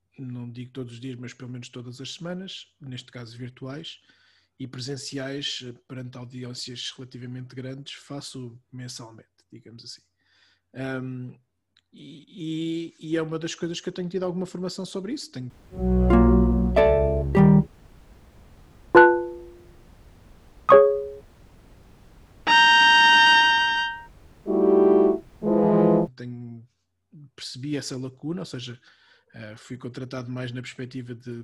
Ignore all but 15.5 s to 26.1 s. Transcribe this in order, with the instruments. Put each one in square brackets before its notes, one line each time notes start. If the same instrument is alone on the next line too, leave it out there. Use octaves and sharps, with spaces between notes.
[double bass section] B1 F#3
[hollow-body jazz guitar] A#3 F4
[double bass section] C#2 [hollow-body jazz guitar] A4 D5 E5
[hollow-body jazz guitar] D#3 G3 G4
[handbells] F4 B4 A5 F#6
G#4 C#5 C#6 D#6
[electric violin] A#5 G6
[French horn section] G3 A3 D#4 E4 F#4 G4
E3 F3 G#3